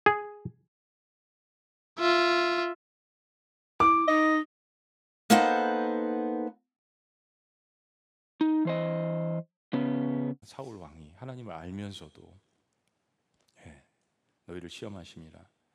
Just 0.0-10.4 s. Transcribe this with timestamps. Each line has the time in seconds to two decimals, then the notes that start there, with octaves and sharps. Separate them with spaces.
0.06 G#4
1.99 F4 E5
3.80 E4 D6
4.08 D#4 D#5
5.30 A#3 B3 D#4 A4 C5 F#5
8.41 D#4
8.65 E3 C5 D#5
9.73 C#3 B3 C#4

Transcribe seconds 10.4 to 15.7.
사울 왕이 하나님을 알면서도 네, 너희를 시험하심이라.